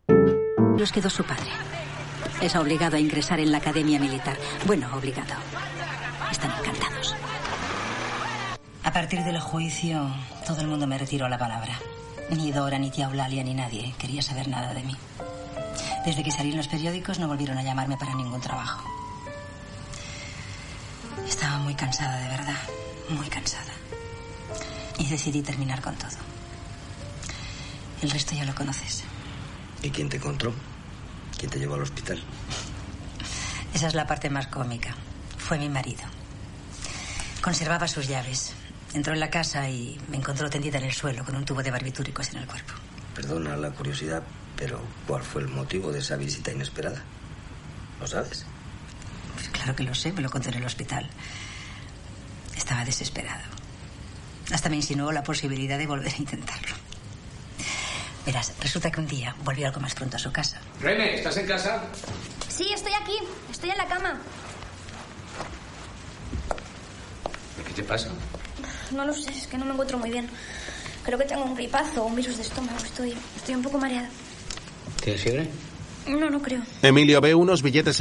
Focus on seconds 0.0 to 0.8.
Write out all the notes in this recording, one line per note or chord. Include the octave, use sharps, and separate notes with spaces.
F2 C#3 G3 A4
A2 G3 A#3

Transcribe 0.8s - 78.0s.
los quedó su padre. Ha obligado a ingresar en la academia militar. Bueno, obligado. Están encantados. A partir del juicio, todo el mundo me retiró la palabra. Ni Dora, ni tía Eulalia, ni nadie quería saber nada de mí. Desde que salí en los periódicos no volvieron a llamarme para ningún trabajo. Estaba muy cansada, de verdad. Muy cansada. Y decidí terminar con todo. El resto ya lo conoces. ¿Y quién te encontró? ¿Quién te llevó al hospital? Esa es la parte más cómica. Fue mi marido. Conservaba sus llaves. Entró en la casa y me encontró tendida en el suelo con un tubo de barbitúricos en el cuerpo. Perdona la curiosidad, pero ¿cuál fue el motivo de esa visita inesperada? ¿Lo sabes? Pues claro que lo sé, me lo contó en el hospital. Estaba desesperado. Hasta me insinuó la posibilidad de volver a intentarlo. Verás, resulta que un día volvió algo más pronto a su casa. Reme, ¿estás en casa? Sí, estoy aquí. Estoy en la cama. ¿Qué te pasa? No lo sé, es que no me encuentro muy bien. Creo que tengo un gripazo o un virus de estómago. Estoy, estoy un poco mareada. ¿Tienes fiebre? No, no creo. Emilio ve unos billetes